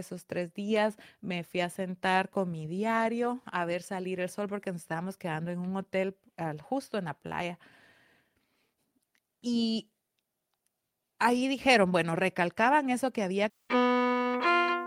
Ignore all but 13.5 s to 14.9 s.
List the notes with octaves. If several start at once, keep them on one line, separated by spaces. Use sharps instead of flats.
B3
F4